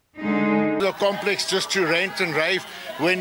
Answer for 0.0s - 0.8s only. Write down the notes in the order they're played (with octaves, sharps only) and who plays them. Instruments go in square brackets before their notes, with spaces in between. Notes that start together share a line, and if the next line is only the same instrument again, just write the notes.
[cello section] D3 G#3 D#4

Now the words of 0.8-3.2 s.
the complex just to rant and rave when